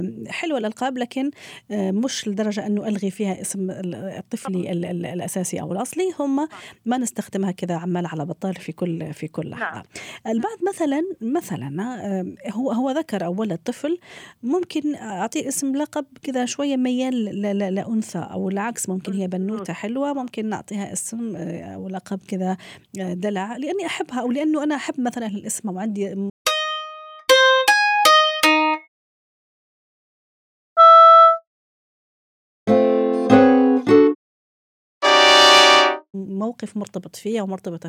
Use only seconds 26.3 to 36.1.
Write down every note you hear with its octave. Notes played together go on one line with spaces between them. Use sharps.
D#5
C5
G#5
D#5
D#4
E5
A3 C4 F4
C4 G#4 B4 C#5 F#5
D4 F#4 A4
C#4 D#4 F#4 G4 D5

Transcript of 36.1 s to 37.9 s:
موقف مرتبط فيه ومرتبطة